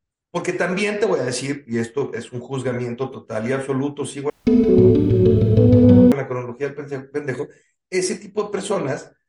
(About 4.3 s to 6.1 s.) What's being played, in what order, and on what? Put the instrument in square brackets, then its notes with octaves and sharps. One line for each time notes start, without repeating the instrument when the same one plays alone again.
[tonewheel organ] A3 [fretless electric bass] B3
[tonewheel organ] F#3 [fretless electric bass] B3
[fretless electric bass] A2
D4
[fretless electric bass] A2 [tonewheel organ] F#3
[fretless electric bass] A2 [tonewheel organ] A3
[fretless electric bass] A2 [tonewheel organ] A3
[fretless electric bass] A2 [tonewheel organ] B3
[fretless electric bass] G#2
F#3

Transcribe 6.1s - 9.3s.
en la cronología del pendejo, ese tipo de personas,